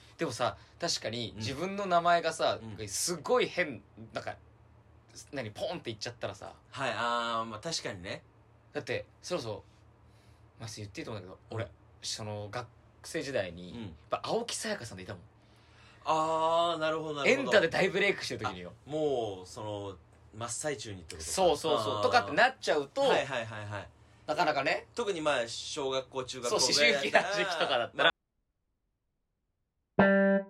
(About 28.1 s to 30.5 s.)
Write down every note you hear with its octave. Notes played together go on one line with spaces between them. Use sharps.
G3